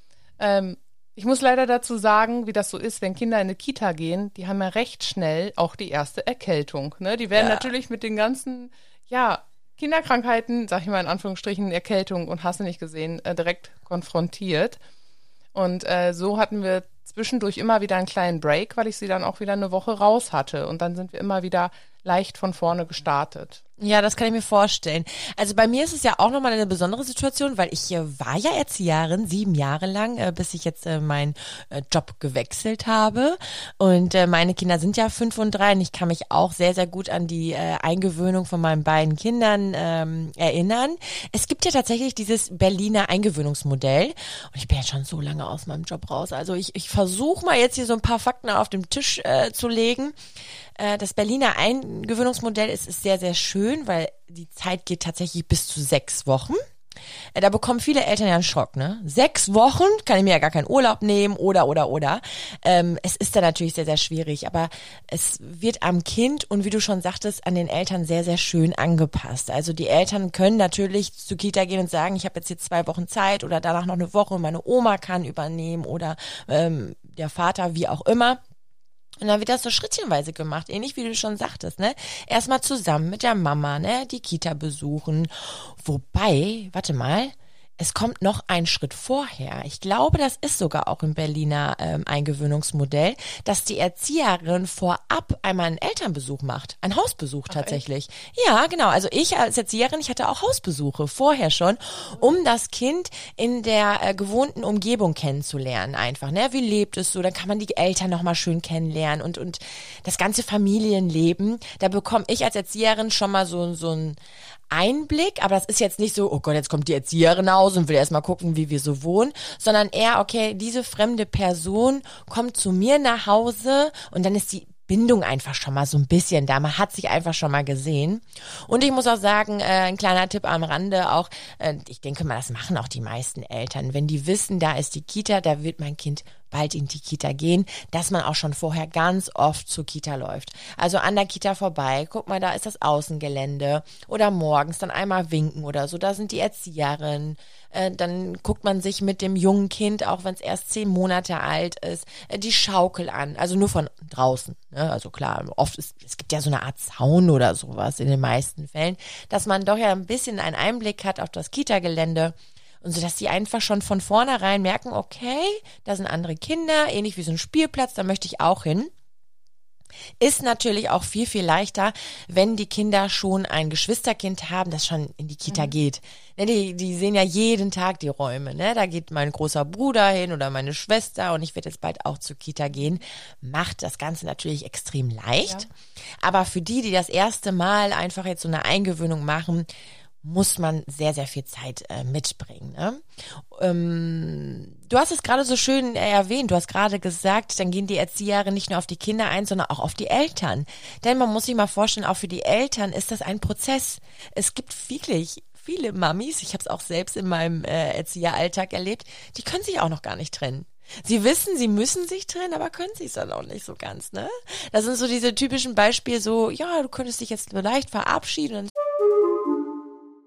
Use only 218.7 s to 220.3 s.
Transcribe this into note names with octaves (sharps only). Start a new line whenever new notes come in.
D5
G#4
G#4
F4
D4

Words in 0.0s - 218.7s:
Ähm, ich muss leider dazu sagen, wie das so ist, wenn Kinder in eine Kita gehen, die haben ja recht schnell auch die erste Erkältung. Ne? Die werden ja. natürlich mit den ganzen, ja, Kinderkrankheiten, sag ich mal in Anführungsstrichen, Erkältung und hast du nicht gesehen, äh, direkt konfrontiert. Und äh, so hatten wir zwischendurch immer wieder einen kleinen Break, weil ich sie dann auch wieder eine Woche raus hatte. Und dann sind wir immer wieder leicht von vorne gestartet. Ja, das kann ich mir vorstellen. Also bei mir ist es ja auch nochmal eine besondere Situation, weil ich war ja Erzieherin sieben Jahre lang, äh, bis ich jetzt äh, meinen äh, Job gewechselt habe. Und äh, meine Kinder sind ja fünf und drei und ich kann mich auch sehr, sehr gut an die Eingewöhnung von meinen beiden Kindern ähm, erinnern. Es gibt ja tatsächlich dieses Berliner Eingewöhnungsmodell und ich bin ja schon so lange aus meinem Job raus. Also ich, ich versuche mal jetzt hier so ein paar Fakten auf dem Tisch zu legen. Das Berliner Eingewöhnungsmodell ist, ist sehr, sehr schön, weil die Zeit geht tatsächlich bis zu sechs Wochen. Äh, da bekommen viele Eltern ja einen Schock, ne? Sechs Wochen kann ich mir ja gar keinen Urlaub nehmen oder oder oder. Ähm, es ist da natürlich sehr, sehr schwierig, aber es wird am Kind und wie du schon sagtest, an den Eltern sehr, sehr schön angepasst. Also die Eltern können natürlich zu Kita gehen und sagen, ich habe jetzt hier zwei Wochen Zeit oder danach noch eine Woche und meine Oma kann übernehmen oder ähm, der Vater, wie auch immer. Und dann wird das so schrittchenweise gemacht, ähnlich wie du schon sagtest, ne? Erstmal zusammen mit der Mama, ne? Die Kita besuchen. Wobei, warte mal, es kommt noch ein Schritt vorher. Ich glaube, das ist sogar auch im Berliner ähm, Eingewöhnungsmodell, dass die Erzieherin vorab einmal einen Elternbesuch macht. Ein Hausbesuch tatsächlich. Ja, genau. Also ich als Erzieherin, ich hatte auch Hausbesuche vorher schon, um das Kind in der äh, gewohnten Umgebung kennenzulernen einfach. Ne? Wie lebt es so? Dann kann man die Eltern nochmal schön kennenlernen und, und das ganze Familienleben. Da bekomme ich als Erzieherin schon mal so, so ein Einblick, aber das ist jetzt nicht so, oh Gott, jetzt kommt die Erzieherin nach Hause und will erstmal gucken, wie wir so wohnen, sondern eher, okay, diese fremde Person kommt zu mir nach Hause und dann ist die Bindung einfach schon mal so ein bisschen da. Man hat sich einfach schon mal gesehen. Und ich muss auch sagen, äh, ein kleiner Tipp am Rande auch, äh, ich denke mal, das machen auch die meisten Eltern. Wenn die wissen, da ist die Kita, da wird mein Kind bald in die Kita gehen, dass man auch schon vorher ganz oft zur Kita läuft. Also an der Kita vorbei, guck mal, da ist das Außengelände oder morgens dann einmal winken oder so, da sind die Erzieherinnen, äh, dann guckt man sich mit dem jungen Kind, auch wenn es erst zehn Monate alt ist, äh, die Schaukel an. Also nur von draußen. Ne? Also klar, oft ist, es gibt ja so eine Art Zaun oder sowas in den meisten Fällen, dass man doch ja ein bisschen einen Einblick hat auf das Kita-Gelände. Und so, dass die einfach schon von vornherein merken, okay, da sind andere Kinder, ähnlich wie so ein Spielplatz, da möchte ich auch hin. Ist natürlich auch viel, viel leichter, wenn die Kinder schon ein Geschwisterkind haben, das schon in die Kita mhm. geht. Ne, die, die sehen ja jeden Tag die Räume. Ne? Da geht mein großer Bruder hin oder meine Schwester und ich werde jetzt bald auch zur Kita gehen. Macht das Ganze natürlich extrem leicht. Ja. Aber für die, die das erste Mal einfach jetzt so eine Eingewöhnung machen, muss man sehr, sehr viel Zeit äh, mitbringen. Ne? Ähm, du hast es gerade so schön äh, erwähnt. Du hast gerade gesagt, dann gehen die Erzieherinnen nicht nur auf die Kinder ein, sondern auch auf die Eltern. Denn man muss sich mal vorstellen, auch für die Eltern ist das ein Prozess. Es gibt wirklich viele Mamis, ich habe es auch selbst in meinem äh, Erzieheralltag erlebt, die können sich auch noch gar nicht trennen. Sie wissen, sie müssen sich trennen, aber können sie es dann auch nicht so ganz, ne? Das sind so diese typischen Beispiele, so, ja, du könntest dich jetzt leicht verabschieden und